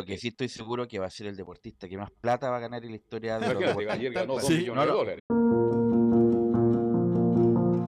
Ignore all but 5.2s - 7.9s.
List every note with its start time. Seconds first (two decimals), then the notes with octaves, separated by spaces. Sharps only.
5.30 A#3
5.51 A#2
5.71 A#3
5.92 A#2
6.12 A#2
6.33 A#2
6.54 A#2
6.74 A#2
6.94 F3
7.15 A#2
7.35 A#2
7.56 F3